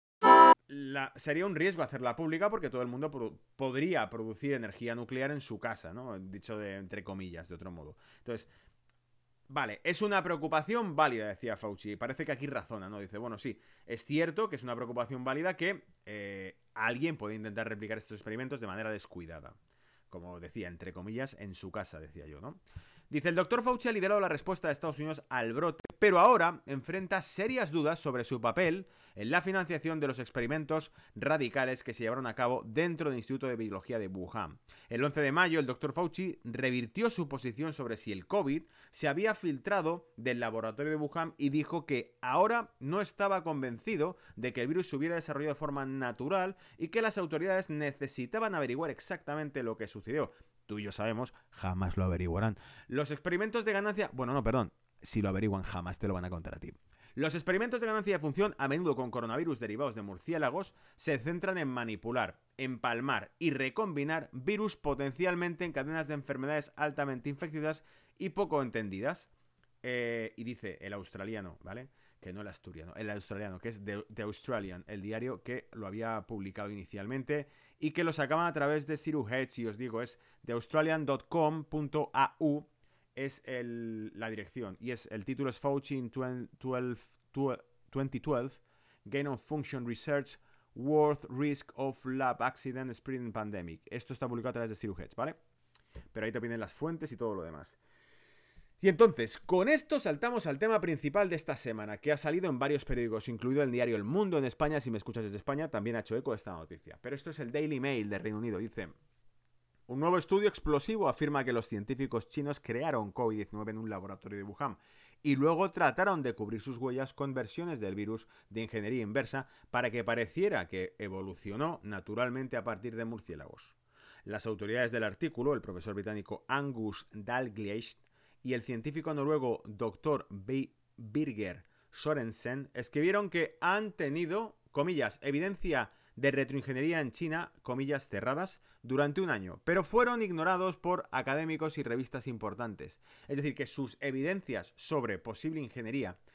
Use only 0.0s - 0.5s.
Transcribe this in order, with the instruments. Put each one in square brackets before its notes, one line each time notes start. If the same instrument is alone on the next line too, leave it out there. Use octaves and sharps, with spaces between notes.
[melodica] G3 C4 E4 A4